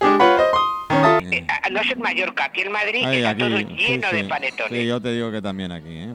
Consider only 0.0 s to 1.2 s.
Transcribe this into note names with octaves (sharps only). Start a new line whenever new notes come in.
G#3 D4 G4 G#4
F4 B4 C#5 F#5 B5
C5 D#5
C6 D#6
D#3 C#4
F4 A4 E5 A5 D#6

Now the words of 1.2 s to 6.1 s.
Eh, ah, no es en Mallorca, aquí en Madrid Ay, está aquí, todo sí, lleno de sí. panetones. Sí, yo te digo que también aquí, ¿eh?